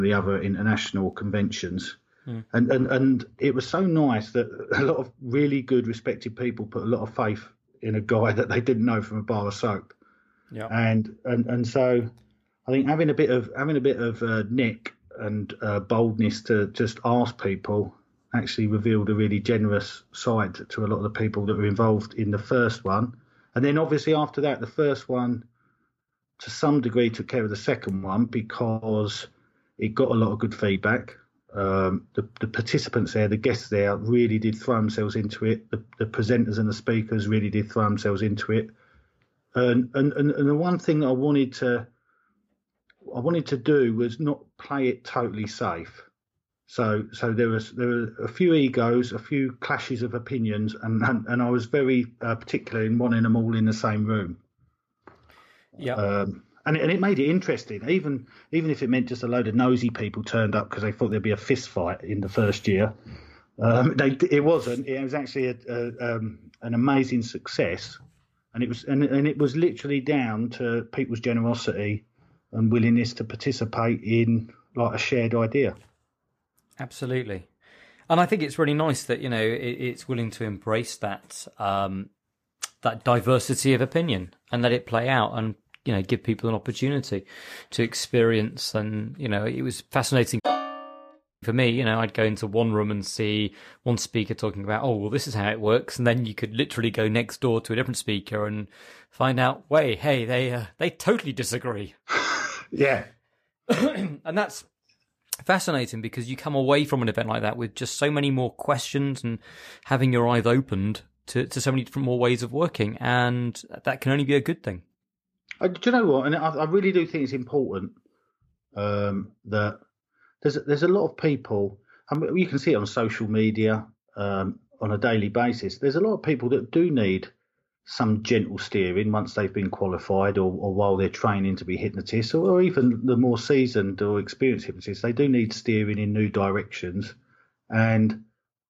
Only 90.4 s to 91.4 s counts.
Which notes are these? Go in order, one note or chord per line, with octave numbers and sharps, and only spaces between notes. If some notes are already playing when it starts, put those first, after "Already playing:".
C#4 D#4 D5 F#5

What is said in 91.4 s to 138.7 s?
for me. You know, I'd go into one room and see one speaker talking about, oh, well, this is how it works. And then you could literally go next door to a different speaker and find out, wait, hey, they, uh, they totally disagree. Yeah, and that's fascinating because you come away from an event like that with just so many more questions and having your eyes opened to, to so many different more ways of working. And that can only be a good thing. Uh, do you know what? And I, I really do think it's important um, that there's there's a lot of people. I mean, you can see it on social media um, on a daily basis. There's a lot of people that do need some gentle steering once they've been qualified or, or while they're training to be hypnotists or, or even the more seasoned or experienced hypnotists. They do need steering in new directions and